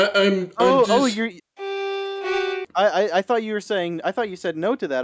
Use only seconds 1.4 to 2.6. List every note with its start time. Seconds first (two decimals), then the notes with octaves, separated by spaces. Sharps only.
1.59 G4
2.22 F#4 G4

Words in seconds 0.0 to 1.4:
I, I'm, I'm Oh, just, oh, you're.